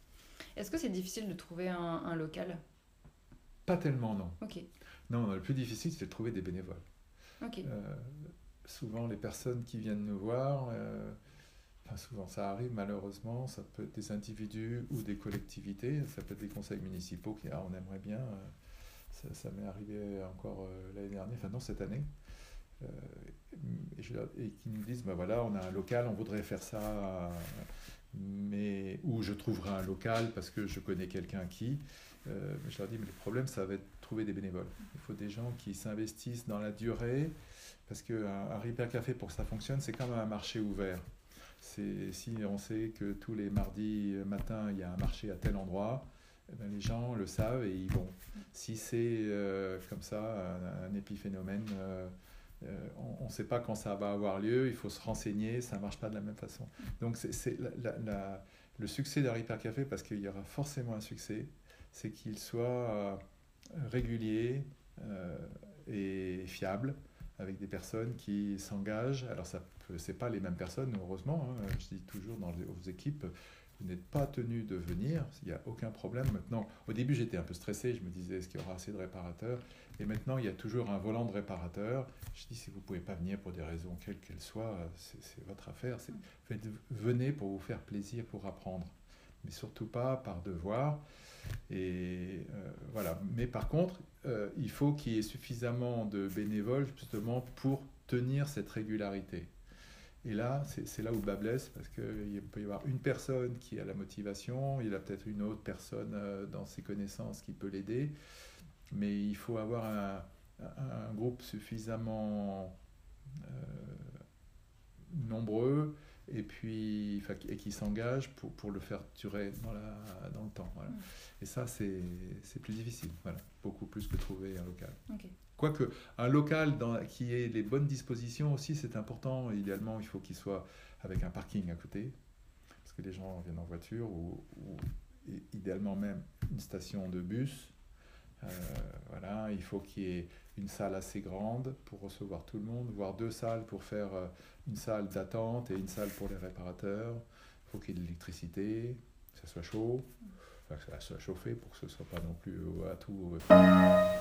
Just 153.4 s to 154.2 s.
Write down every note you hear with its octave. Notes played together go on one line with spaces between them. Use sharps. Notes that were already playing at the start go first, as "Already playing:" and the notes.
F#2 D#5